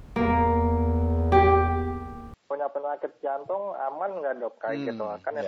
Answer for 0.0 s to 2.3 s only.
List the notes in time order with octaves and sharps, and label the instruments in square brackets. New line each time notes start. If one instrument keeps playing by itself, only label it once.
[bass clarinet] E2 [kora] A#3
[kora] G4